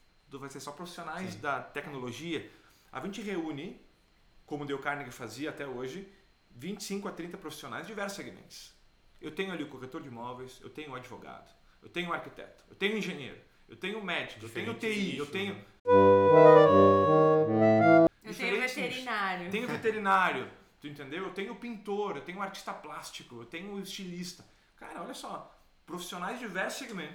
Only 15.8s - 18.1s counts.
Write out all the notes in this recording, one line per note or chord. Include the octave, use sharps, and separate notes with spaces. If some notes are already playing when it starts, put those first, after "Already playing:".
G2 B4
D#3
E5
D#5
D5
G2 C#5
D#3
A2
E5
E3 F5